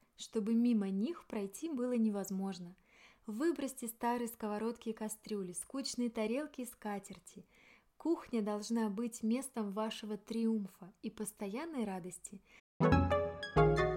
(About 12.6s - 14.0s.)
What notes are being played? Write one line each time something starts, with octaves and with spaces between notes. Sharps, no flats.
E3 G3 B3 A4 B4 C#5
C2 F2 B2 C#4 G#5 E6
G#4 D5
G#6
A#1 D#3 F3 G#4 C#5 F5
A#1 F#4 D#5 A6 C7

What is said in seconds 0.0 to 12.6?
чтобы мимо них пройти было невозможно. Выбросьте старые сковородки и кастрюли, скучные тарелки и скатерти– Кухня должна быть местом вашего триумфа и постоянной радости,